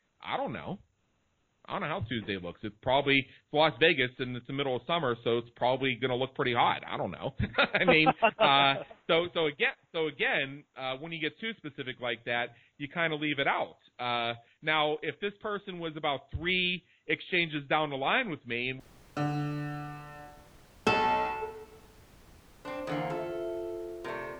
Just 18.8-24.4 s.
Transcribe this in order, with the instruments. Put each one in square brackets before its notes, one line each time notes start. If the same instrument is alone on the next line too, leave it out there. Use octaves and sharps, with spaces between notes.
[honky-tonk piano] D3
[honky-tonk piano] B1 [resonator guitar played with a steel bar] A4
[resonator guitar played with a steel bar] C4 D4 [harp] C5
[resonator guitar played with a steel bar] E2 D3 A#3
[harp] F4 E5 [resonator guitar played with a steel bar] A4
[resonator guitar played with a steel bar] C3 A3 [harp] A#4 D5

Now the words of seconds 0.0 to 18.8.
I don't know. I don't know how Tuesday looks. It's probably it's Las Vegas and it's the middle of summer, so it's probably going to look pretty hot. I don't know. I mean, uh, so so again, so again, uh, when you get too specific like that, you kind of leave it out. Uh, now, if this person was about three exchanges down the line with me, and